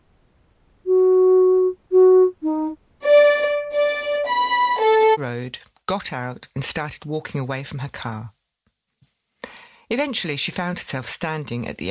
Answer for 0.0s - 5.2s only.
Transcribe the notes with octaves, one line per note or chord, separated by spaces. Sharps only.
F#4
F#4
D#4
D5
D5
B5
A4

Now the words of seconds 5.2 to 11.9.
road, got out, and started walking away from her car. Eventually, she found herself standing at the